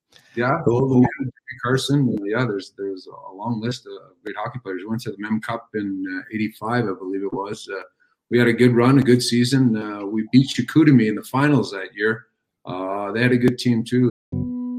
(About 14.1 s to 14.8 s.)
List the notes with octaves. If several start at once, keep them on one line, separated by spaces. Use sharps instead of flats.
F#2 C#3 F#3 B3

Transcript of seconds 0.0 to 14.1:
Yeah, Carson. Yeah, there's there's a long list of great hockey players. We went to the Mem Cup in '85, uh, I believe it was. Uh, we had a good run, a good season. Uh, we beat Chicoutimi in the finals that year. Uh, they had a good team too.